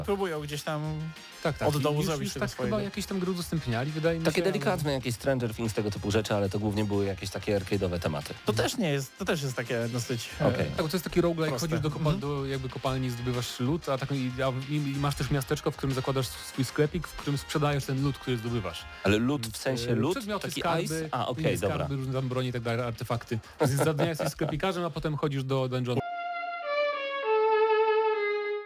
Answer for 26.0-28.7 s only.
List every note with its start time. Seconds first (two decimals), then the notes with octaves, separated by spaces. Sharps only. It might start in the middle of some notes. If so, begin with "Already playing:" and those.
Already playing: F5
26.65 D5
26.95 C#5
27.25 A4
28.16 G#4